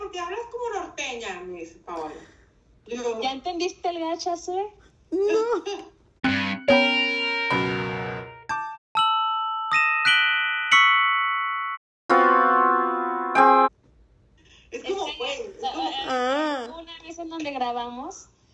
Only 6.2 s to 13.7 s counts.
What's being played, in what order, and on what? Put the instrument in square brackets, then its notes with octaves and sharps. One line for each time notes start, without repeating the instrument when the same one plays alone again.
[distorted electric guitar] E2 G2 [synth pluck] C4 [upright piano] F#6 C#7
[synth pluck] B3 C#5 [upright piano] C#4 G5 B5 [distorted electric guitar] A#4
[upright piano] C#2 F#2 B2 [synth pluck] B5
[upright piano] A5 D6 [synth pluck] G6
[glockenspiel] A5 E6 F#7
D#6 A#6 D#7 E7
F#6 B6 D7 F#7 G7
C#6 E6 B6 C#7 F#7
[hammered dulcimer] B3 C4 F4 F#4
C4 G#4 G5